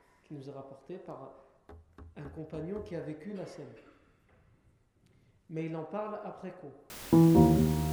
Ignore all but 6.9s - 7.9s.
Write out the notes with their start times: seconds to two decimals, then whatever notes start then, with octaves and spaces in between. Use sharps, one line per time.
7.12 E3
7.35 D#2
7.57 D#2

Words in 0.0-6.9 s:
qui nous est rapporté par un compagnon qui a vécu la scène. Mais il en parle après coup.